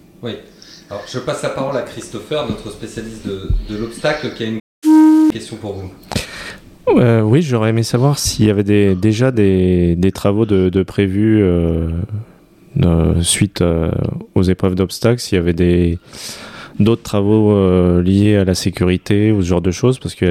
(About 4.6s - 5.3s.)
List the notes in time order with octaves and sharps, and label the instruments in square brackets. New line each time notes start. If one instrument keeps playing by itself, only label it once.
[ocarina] D#4